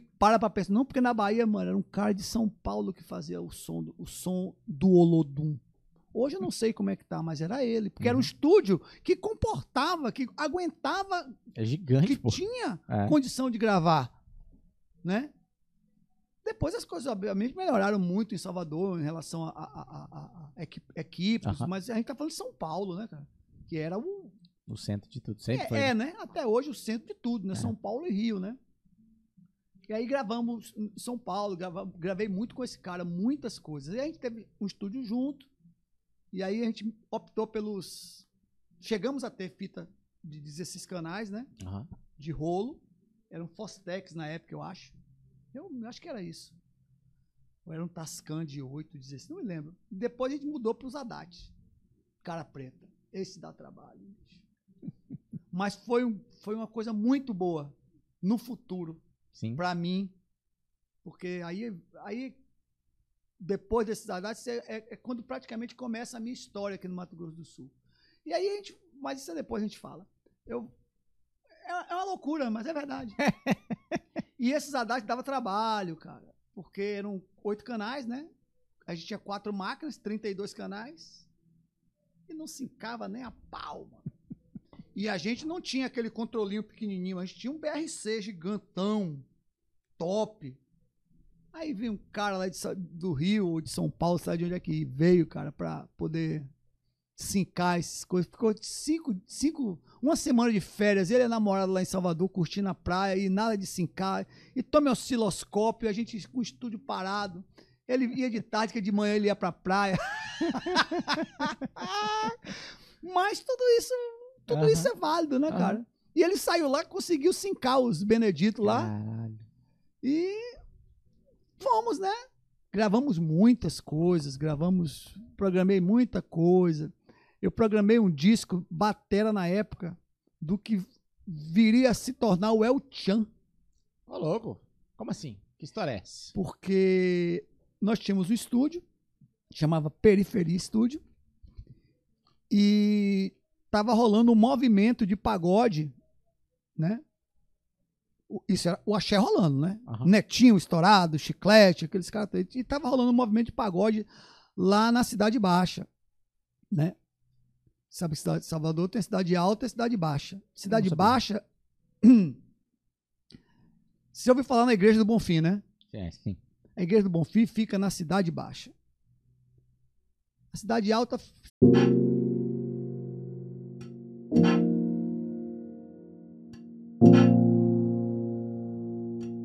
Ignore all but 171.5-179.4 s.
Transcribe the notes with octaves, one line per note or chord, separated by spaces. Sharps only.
C3 F#3 A#3 F4
F3 A#3 D#4
A#2 F3 C4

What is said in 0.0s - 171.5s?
param pra pensar. Não, porque na Bahia, mano, era um cara de São Paulo que fazia o som do, o som do Olodum. Hoje eu não sei como é que tá, mas era ele. Porque era um estúdio que comportava, que aguentava, É gigante, que pô. tinha É. condição de gravar, né? Depois as coisas, obviamente, melhoraram muito em Salvador em relação a, a- a- a- a equi- equipes, mas a gente tá falando de São Paulo, né, cara? Que era o. No centro de tudo. Sempre foi. É, é, né? Até hoje o centro de tudo, né? É. São Paulo e Rio, né? E aí gravamos em São Paulo, grava- gravei muito com esse cara, muitas coisas. E a gente teve um estúdio junto, e aí a gente optou pelos. Chegamos a ter fita de 16 canais, né? De rolo. Era um Fostex na época, eu acho. Eu acho que era isso. Ou era um Tascam de 8, 16, não me lembro. Depois a gente mudou para os Haddad. Cara preta. Esse dá trabalho. bicho. Mas foi, um, foi uma coisa muito boa no futuro, Sim. para mim. Porque aí, aí depois desses Haddad, é, é quando praticamente começa a minha história aqui no Mato Grosso do Sul. E aí a gente. Mas isso depois a gente fala. Eu, é, é uma loucura, mas é verdade. e esses Haddad dava trabalho, cara. Porque eram oito canais, né? A gente tinha quatro máquinas, 32 canais. E não se encava nem a pau, mano. E a gente não tinha aquele controlinho pequenininho, a gente tinha um BRC gigantão, top. Aí veio um cara lá de do Rio ou de São Paulo, sabe de onde é que veio, cara, pra poder sincar essas coisas. Ficou cinco, cinco, uma semana de férias, ele é namorado lá em Salvador, curtindo a praia e nada de sincar. E tome osciloscópio, a gente com o estúdio parado. Ele ia de tarde, que de manhã ele ia pra praia. Mas tudo isso, tudo Aham. isso é válido, né, Aham. cara? E ele saiu lá, conseguiu sincar os Benedito lá. Caralho. E fomos, né? Gravamos muitas coisas, gravamos, programei muita coisa. Eu programei um disco batera na época do que viria a se tornar o El Chan, Ô, louco. Como assim? Que história é essa? porque nós tínhamos um estúdio, chamava Periferia Estúdio, e tava rolando um movimento de pagode, né? Isso era o axé rolando, né? Aham. Netinho estourado, chiclete, aqueles caras. E tava rolando um movimento de pagode lá na Cidade Baixa, né? Sabe que cidade, Salvador tem cidade alta e cidade baixa. Cidade baixa. Você ouviu falar na Igreja do Bonfim, né? É, sim. A Igreja do Bonfim fica na Cidade Baixa. A Cidade Alta,